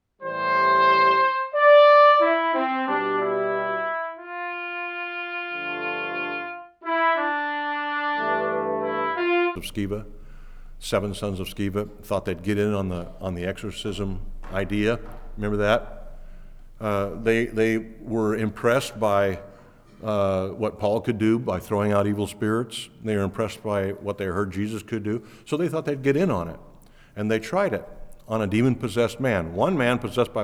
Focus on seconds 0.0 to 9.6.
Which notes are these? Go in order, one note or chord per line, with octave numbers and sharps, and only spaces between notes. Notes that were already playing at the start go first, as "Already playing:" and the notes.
A2 E3 G3 C5
D5
E4
C4
B2 G3 D4
E4
F4
G2 D3 F3 A3
E4
D4
G2 E3 A3
E4
F4